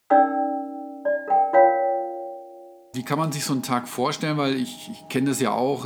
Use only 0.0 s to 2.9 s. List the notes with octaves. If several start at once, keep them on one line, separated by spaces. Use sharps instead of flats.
C#4 D#4 A#4 D5 G5 E6
D5
A#4 G5
F4 A#4 C#5 F5 G5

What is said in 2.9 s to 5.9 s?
Wie kann man sich so einen Tag vorstellen? Weil ich, ich kenne das ja auch.